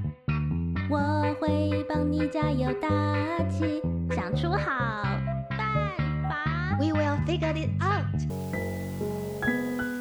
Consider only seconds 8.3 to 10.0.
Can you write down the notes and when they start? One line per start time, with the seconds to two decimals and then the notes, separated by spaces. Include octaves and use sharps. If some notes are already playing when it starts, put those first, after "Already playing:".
Already playing: F#2 C#3
8.53 F#1 B6
9.01 G#3
9.42 G#6
9.47 B3 B6
9.79 F#6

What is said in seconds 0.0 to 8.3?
我会帮你加油打气，想出好办法。We will figure it out。